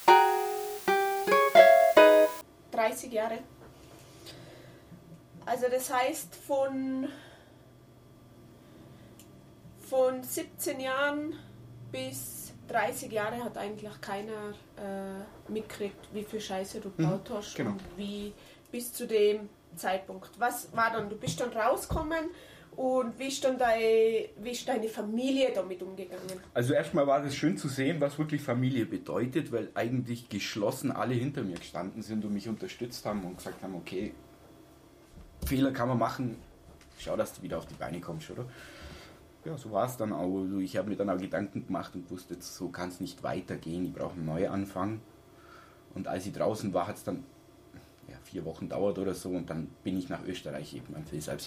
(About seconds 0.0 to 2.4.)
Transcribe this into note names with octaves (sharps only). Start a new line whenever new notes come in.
F#4 G#4 G5 A#5
G4
G#4 C#5
C#5 E5 F5
D#4 G#4 B4 D#5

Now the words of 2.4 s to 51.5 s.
30 Jahre. Also das heißt von, von 17 Jahren bis 30 Jahre hat eigentlich keiner äh, mitgekriegt, wie viel Scheiße du mhm, gebaut mhm, hast genau. und wie bis zu dem Zeitpunkt. Was war dann? Du bist dann rausgekommen und wie ist, dann dein, wie ist deine Familie damit umgegangen? Also erstmal war es schön zu sehen, was wirklich Familie bedeutet, weil eigentlich geschlossen alle hinter mir gestanden sind und mich unterstützt haben und gesagt haben, okay, Fehler kann man machen, schau, dass du wieder auf die Beine kommst, oder? Ja, so war es dann auch. Also ich habe mir dann auch Gedanken gemacht und wusste, so kann es nicht weitergehen, ich brauche einen Neuanfang. Und als ich draußen war, hat es dann ja, vier Wochen dauert oder so und dann bin ich nach Österreich eben am Vilsalps